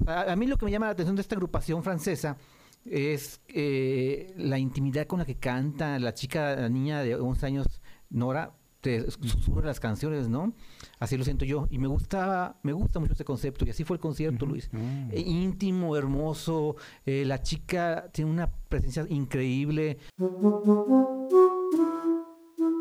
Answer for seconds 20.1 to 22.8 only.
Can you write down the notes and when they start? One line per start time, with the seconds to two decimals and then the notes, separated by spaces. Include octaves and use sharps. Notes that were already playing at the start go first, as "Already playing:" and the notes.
20.18 F#3
20.41 G#3
20.64 G#3
20.87 C4
21.31 F#4
21.72 D#4
21.77 E4
22.58 E4